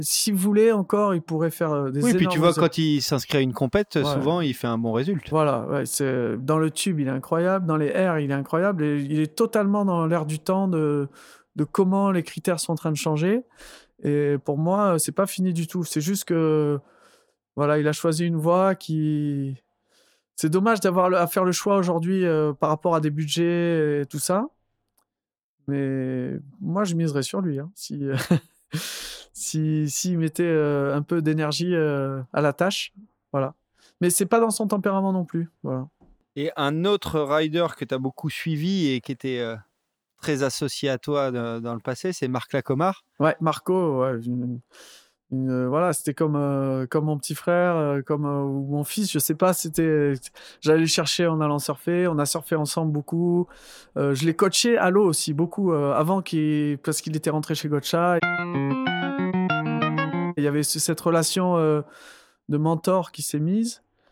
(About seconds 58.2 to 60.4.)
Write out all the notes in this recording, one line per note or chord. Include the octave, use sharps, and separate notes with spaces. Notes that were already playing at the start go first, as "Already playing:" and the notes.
F3 F5
F3
C#3
C4
F3 F#5
C#4
F#3
F#3
D#3 F5
A#3
D#3 D#5
C#4 C#5
F3